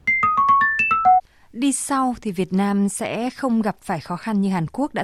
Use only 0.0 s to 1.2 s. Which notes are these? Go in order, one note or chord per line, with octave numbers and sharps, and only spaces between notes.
C7
D#6
C#6
C#6
A6
E7
E6
F#5